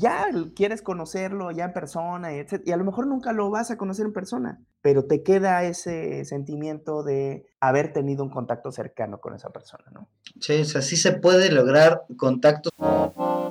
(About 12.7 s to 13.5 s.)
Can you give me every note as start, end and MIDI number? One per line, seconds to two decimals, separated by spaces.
12.81 13.05 41
12.81 13.05 45
12.81 13.05 51
12.81 13.05 54
12.81 13.05 61
12.81 13.05 63
13.18 13.47 53
13.18 13.47 55
13.18 13.47 60
13.18 13.47 62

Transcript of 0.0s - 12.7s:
ya quieres conocerlo ya en persona, y, y a lo mejor nunca lo vas a conocer en persona, pero te queda ese sentimiento de haber tenido un contacto cercano con esa persona, ¿no? Sí, o sea, sí se puede lograr contacto